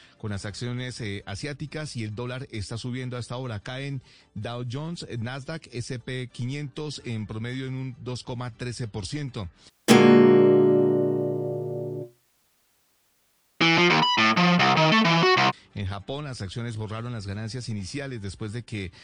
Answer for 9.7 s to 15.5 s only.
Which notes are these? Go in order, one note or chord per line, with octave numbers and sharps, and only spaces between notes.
A#2 D3 G#3 A#3 F#4
E3
F3
D#2
B5
A2
F3
C2
D#3
A3
E3
F#4
C2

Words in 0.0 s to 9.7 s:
con las acciones eh, asiáticas y el dólar está subiendo a esta hora. Caen Dow Jones, Nasdaq, SP 500 en promedio en un 2,13%.